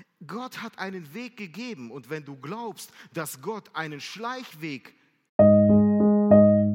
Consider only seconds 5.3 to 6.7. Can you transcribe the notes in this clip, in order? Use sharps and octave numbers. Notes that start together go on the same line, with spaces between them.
G#2 D#5
G#3
G#3
G#2 D#5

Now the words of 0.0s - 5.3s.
Gott hat einen Weg gegeben und wenn du glaubst, dass Gott einen Schleichweg